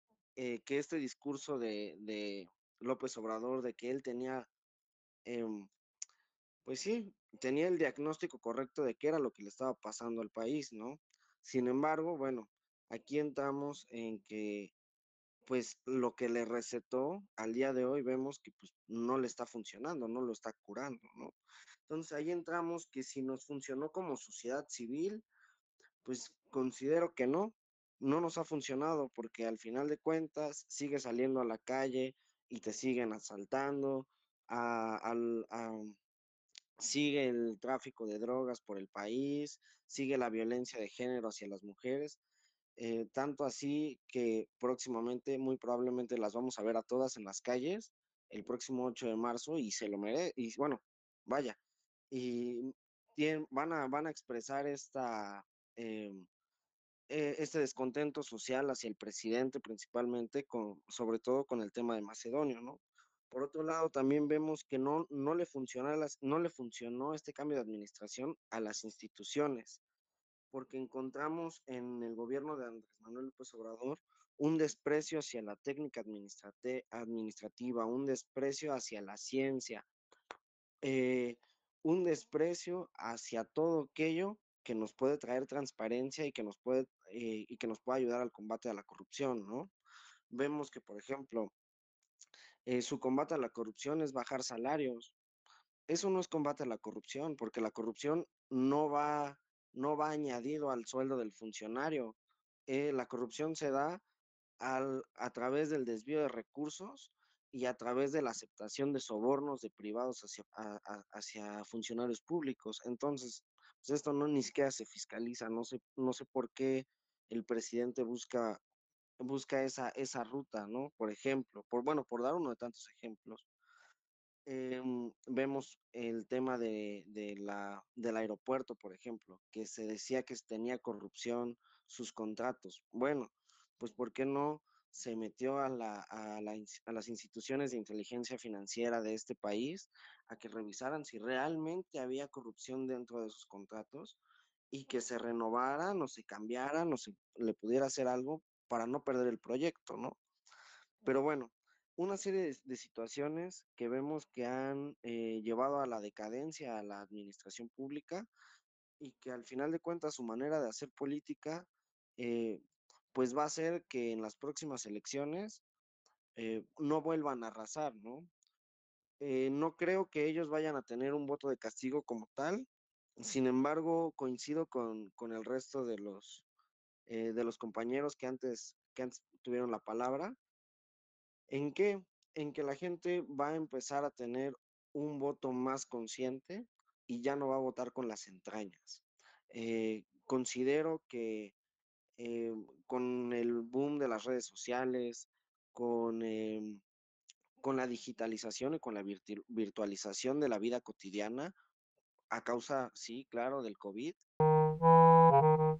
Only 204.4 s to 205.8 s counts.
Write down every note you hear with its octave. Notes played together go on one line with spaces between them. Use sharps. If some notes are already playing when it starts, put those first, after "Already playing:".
Already playing: D#3
E3
C#3
D#3
D#3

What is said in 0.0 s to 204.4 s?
eh, que este discurso de, López Obrador, de que él tenía, em, pues sí, tenía el diagnóstico correcto de qué era lo que le estaba pasando al país, ¿no? Sin embargo, bueno, aquí entramos en que pues lo que le recetó al día de hoy vemos que pues no le está funcionando, no lo está curando, ¿no? Entonces ahí entramos que si nos funcionó como sociedad civil, pues considero que no, no nos ha funcionado porque al final de cuentas sigue saliendo a la calle y te siguen asaltando, sigue el tráfico de drogas por el país, sigue la violencia de género hacia las mujeres eh, tanto así que próximamente, muy probablemente las vamos a ver a todas en las calles el próximo 8 de marzo y se lo merece, y bueno, vaya, y van, a, van a expresar esta, em, e, este descontento social hacia el presidente principalmente, con, sobre todo con el tema de Macedonio, ¿no? Por otro lado, también vemos que no, no, le las, no le funcionó este cambio de administración a las instituciones porque encontramos en el gobierno de Andrés Manuel López Obrador un desprecio hacia la técnica administrativa, un desprecio hacia la ciencia, eh, un desprecio hacia todo aquello que nos puede traer transparencia y que nos puede, eh, y que nos puede ayudar al combate a la corrupción, ¿no? Vemos que, por ejemplo, eh, su combate a la corrupción es bajar salarios. Eso no es combate a la corrupción, porque la corrupción no va no va añadido al sueldo del funcionario. Eh, la corrupción se da al, a través del desvío de recursos y a través de la aceptación de sobornos de privados hacia, hacia funcionarios públicos. Entonces, pues esto no ni siquiera se fiscaliza, no sé, no sé por qué el presidente busca, busca esa, esa ruta, ¿no? Por ejemplo, por, bueno, por dar uno de tantos ejemplos. Em, vemos el tema de, la, del aeropuerto, por ejemplo, que se decía que tenía corrupción sus contratos. Bueno, pues ¿por qué no se metió a, la, a, las instituciones de inteligencia financiera de este país a que revisaran si realmente había corrupción dentro de sus contratos y que se renovaran o se cambiaran o se le pudiera hacer algo para no perder el proyecto, ¿no? Pero bueno, una serie de, situaciones que vemos que han eh, llevado a la decadencia a la administración pública y que al final de cuentas su manera de hacer política eh, pues va a ser que en las próximas elecciones eh, no vuelvan a arrasar, ¿no? no creo que ellos vayan a tener un voto de castigo como tal, sin embargo coincido con, con el resto de los, de los compañeros que antes, que antes tuvieron la palabra ¿En qué? En que la gente va a empezar a tener un voto más consciente y ya no va a votar con las entrañas. Eh, considero que eh, con el boom de las redes sociales, con, em, con la digitalización y con la virtualización de la vida cotidiana, a causa, sí, claro, del COVID,